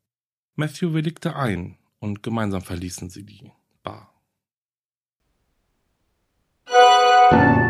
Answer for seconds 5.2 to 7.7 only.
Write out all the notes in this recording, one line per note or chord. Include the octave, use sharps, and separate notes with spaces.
G#4 B4 C5 F#5 F#6
G1 F#2 A#2 A5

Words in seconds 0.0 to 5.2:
Matthew willigte ein und gemeinsam verließen sie die Bar.